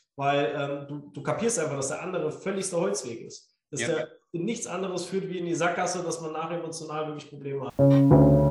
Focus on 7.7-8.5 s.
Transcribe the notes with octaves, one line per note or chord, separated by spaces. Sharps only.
C#3
D2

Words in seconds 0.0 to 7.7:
weil ähm, du, du kapierst einfach, dass der andere völligster Holzweg ist. Dass ja. der in nichts anderes führt wie in die Sackgasse, dass man nachher emotional wirklich Probleme